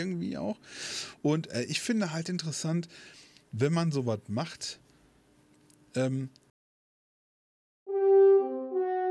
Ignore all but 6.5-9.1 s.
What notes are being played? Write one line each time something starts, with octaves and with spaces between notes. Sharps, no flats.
G4
C4
F#4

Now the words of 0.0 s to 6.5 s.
irgendwie auch. Und äh, ich finde halt interessant, wenn man sowas macht, ähm,